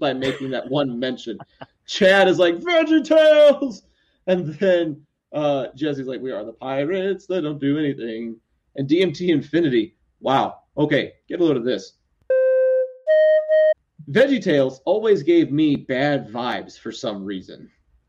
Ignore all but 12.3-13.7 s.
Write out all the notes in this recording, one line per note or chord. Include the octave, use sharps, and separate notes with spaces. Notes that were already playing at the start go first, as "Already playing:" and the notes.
Already playing: C5
D#5
D#5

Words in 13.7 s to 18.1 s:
Veggie Tales always gave me bad vibes for some reason.